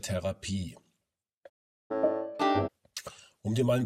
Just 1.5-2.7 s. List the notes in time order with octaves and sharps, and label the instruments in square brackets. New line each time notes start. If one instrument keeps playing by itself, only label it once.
[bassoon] A2 [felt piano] C#4
[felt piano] D5
[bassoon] A3 [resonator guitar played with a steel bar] D4 D#4 G4
[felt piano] G1 C4 E5 [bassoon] E2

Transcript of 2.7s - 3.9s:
Um dir mal ein